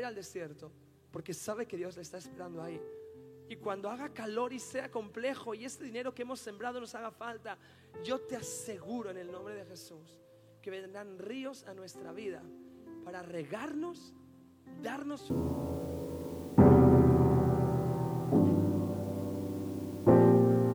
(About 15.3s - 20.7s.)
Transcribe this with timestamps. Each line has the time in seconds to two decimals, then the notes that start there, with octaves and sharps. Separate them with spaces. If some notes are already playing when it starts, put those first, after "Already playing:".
Already playing: F1 E2 C#3 F3
16.58 E1 E2 C3 G3
18.32 G#1 G2 F3
20.06 A#2 F3 C4 G4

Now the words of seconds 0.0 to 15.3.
ir al desierto porque sabe que Dios le está esperando ahí. Y cuando haga calor y sea complejo y este dinero que hemos sembrado nos haga falta, yo te aseguro en el nombre de Jesús que vendrán ríos a nuestra vida para regarnos, darnos